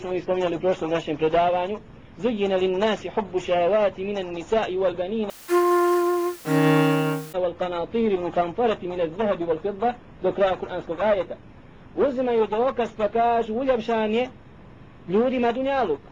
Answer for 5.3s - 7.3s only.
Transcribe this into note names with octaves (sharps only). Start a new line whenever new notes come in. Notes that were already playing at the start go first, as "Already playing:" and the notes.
F4
D#3 C#4